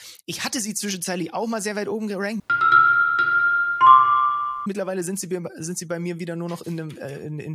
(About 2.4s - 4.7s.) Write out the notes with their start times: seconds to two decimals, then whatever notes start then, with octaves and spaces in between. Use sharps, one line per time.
2.50 F6
2.61 E6
2.72 F6
3.19 F6
3.81 C6
3.87 D6